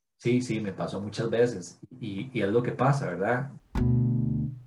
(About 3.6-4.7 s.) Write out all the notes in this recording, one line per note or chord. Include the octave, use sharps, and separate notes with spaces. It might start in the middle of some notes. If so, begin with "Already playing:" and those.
D2 B2